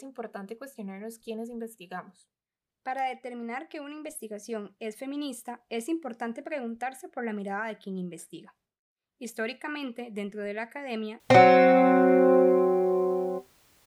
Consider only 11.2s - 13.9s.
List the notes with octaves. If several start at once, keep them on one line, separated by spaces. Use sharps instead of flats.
F#3 C4